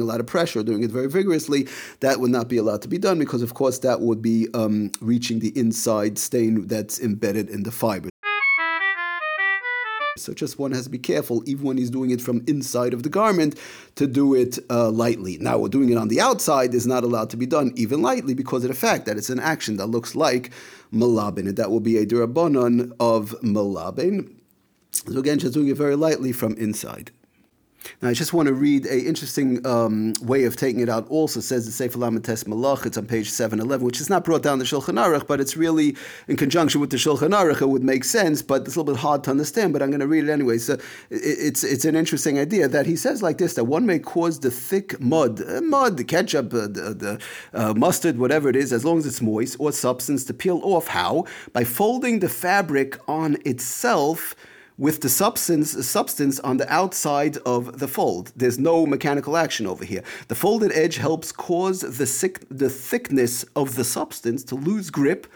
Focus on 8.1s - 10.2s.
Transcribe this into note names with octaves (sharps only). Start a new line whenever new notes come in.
G#4
C#6
E4
G4
F4
D#5
G4
B4
A4
D5